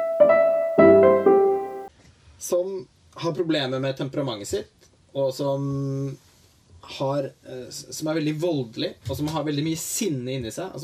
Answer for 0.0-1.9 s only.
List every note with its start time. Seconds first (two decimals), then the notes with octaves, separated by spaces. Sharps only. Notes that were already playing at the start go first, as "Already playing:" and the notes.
Already playing: E5
0.20 D5
0.29 E5
0.78 G2 G3 E4 E5
1.03 C5
1.26 G4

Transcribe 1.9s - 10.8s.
Som har problemer med temperamentet sitt, og som har eh, Som er veldig voldelig, og som har veldig mye sinne inni seg, og